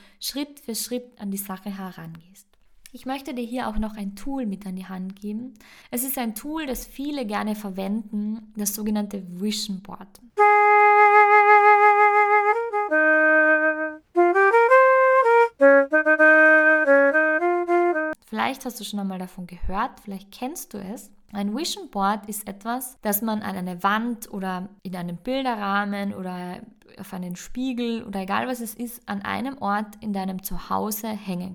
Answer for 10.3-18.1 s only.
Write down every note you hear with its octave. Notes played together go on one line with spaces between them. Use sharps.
G#4
A#4
G#4
D#4
F4
G4
A#4
C5
A#4
C#4
D#4
D#4
D#4
C#4
D#4
F4
F4
D#4